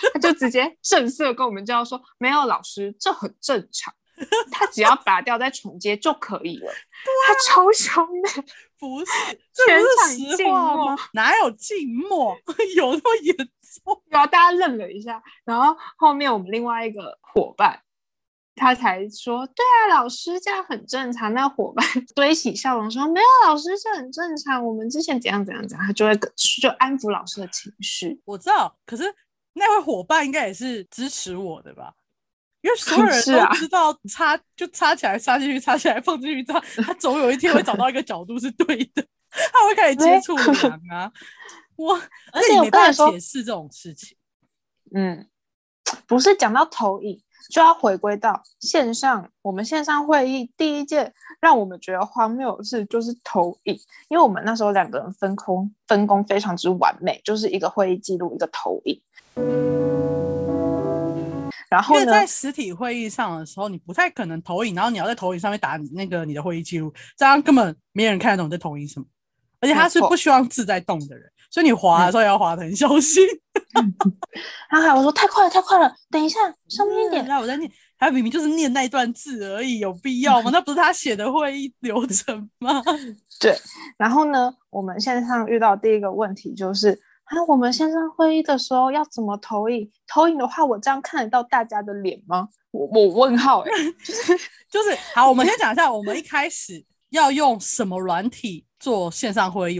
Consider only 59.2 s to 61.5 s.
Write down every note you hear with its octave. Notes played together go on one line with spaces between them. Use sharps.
D3 B3 D4
F#2
C#4
F#2
F#3
D3 C#4 E4
F#2 E4 G4
E3
C#4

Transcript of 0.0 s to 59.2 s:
他就直接正色跟我们教授说：“没有老师，这很正常。”他只要拔掉再重接就可以了。他超凶的，不是全场静默，哪有静默？有那么严重？然后大家愣了一下。然后后面我们另外一个伙伴他才说：“对啊，老师这样很正常。”那伙伴堆起笑容说：“没有，老师这很正常。我们之前怎样怎样怎样。”他就会就安抚老师的情绪。我知道，可是那位伙伴应该也是支持我的吧？因为所有人都知道插就插起来，插进去，插起来放进去，他他总有一天会找到一个角度是对的，他会开始接触梁啊。我而且没办法解释这种事情。嗯，不是讲到投影。就要回归到线上，我们线上会议第一件让我们觉得荒谬的事就是投影，因为我们那时候两个人分工分工非常之完美，就是一个会议记录，一个投影。